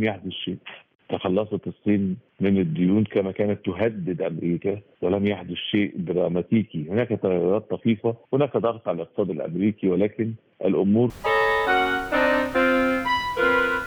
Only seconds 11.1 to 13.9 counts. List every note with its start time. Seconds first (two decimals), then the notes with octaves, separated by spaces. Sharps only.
11.25 A4 C#5 D#5 G#5 A#5 B5
11.67 A#3 C#4 F#4 F#5
12.12 C4 D4 D#4
12.55 C4 F4
13.06 B5
13.37 C4 F4 A#4 B4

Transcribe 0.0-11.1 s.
يحدث شيء. تخلصت الصين من الديون كما كانت تهدد أمريكا ولم يحدث شيء دراماتيكي، هناك تغيرات طفيفة، هناك ضغط على الاقتصاد الأمريكي ولكن الأمور